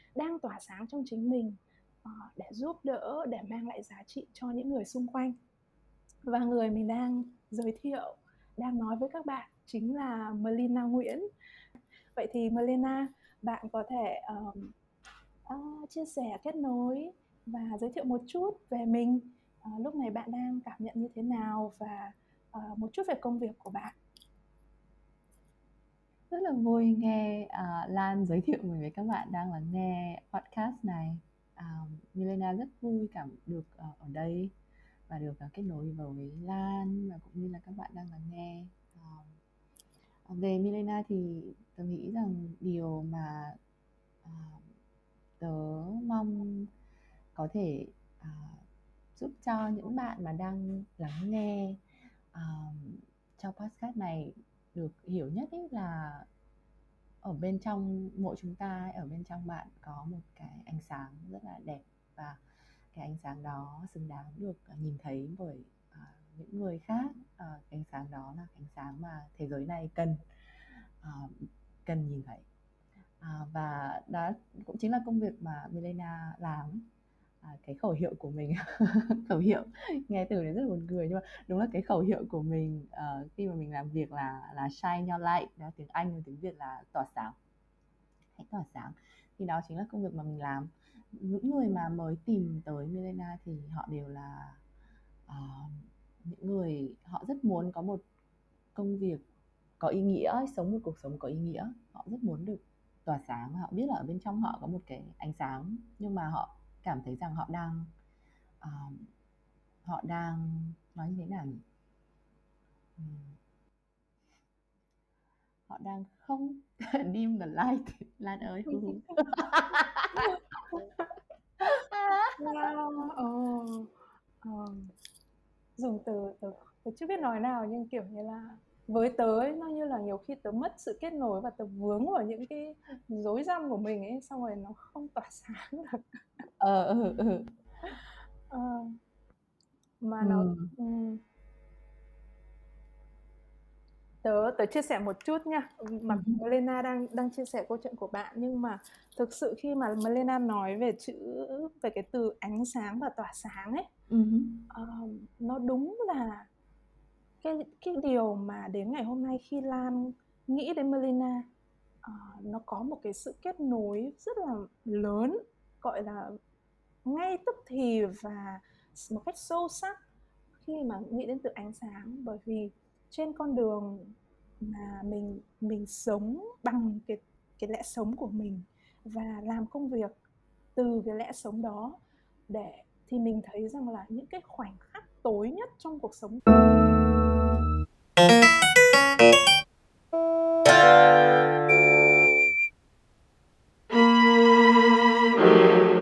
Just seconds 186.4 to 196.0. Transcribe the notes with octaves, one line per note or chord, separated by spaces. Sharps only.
D#2 A3 B3 E6
F3
A#3
E4
F#5
B4
C#4
A#2
C#5
G5
E4
D3 F4 G5
B3
D2 D7
A#3 B5
D#3 F3 F#3 A3 G4 G#4